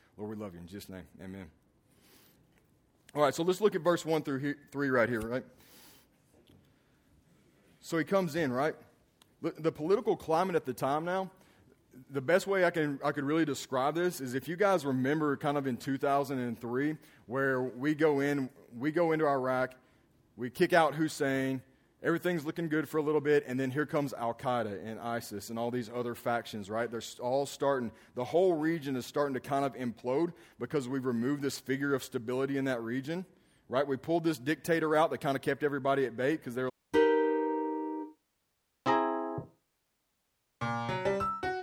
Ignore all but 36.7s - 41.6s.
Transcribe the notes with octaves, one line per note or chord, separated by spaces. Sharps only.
D#4 G4 A#4 B4
C4 E4 G#4 A#5
A#2
F#3
G3
E6
F#4